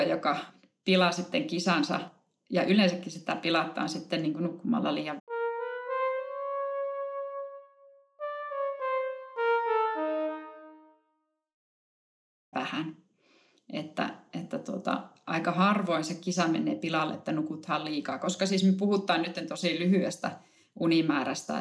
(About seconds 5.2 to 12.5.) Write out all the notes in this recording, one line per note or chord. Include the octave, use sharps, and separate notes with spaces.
A#4
B4
C5
C#5
D5
C#5
C5
A#4
A4
D#4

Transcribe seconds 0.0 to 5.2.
joka pilaa sitten kisansa ja yleensäkin sitä pilataan sitten niin nukkumalla liian